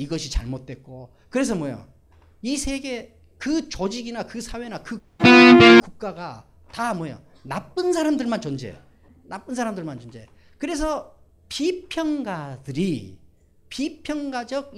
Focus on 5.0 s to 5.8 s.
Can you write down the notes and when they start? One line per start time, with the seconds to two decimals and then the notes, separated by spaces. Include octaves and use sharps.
5.25 B3 F4
5.60 A#3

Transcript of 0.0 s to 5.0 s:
이것이 잘못됐고. 그래서 뭐요? 이 세계, 그 조직이나 그 사회나 그